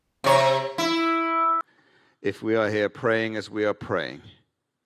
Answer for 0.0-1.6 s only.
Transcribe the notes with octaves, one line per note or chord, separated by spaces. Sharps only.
C3 C#5
E4